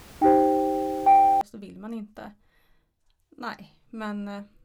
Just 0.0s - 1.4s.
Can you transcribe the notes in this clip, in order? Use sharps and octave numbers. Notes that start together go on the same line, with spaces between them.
D#4 G4 C5 G5
G5